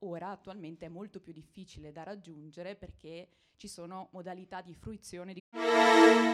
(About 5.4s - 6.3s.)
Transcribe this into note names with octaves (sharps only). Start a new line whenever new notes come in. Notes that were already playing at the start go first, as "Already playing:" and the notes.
A#3 E4 A4 A#6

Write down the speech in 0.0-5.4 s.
ora attualmente è molto più difficile da raggiungere perché ci sono modalità di fruizione di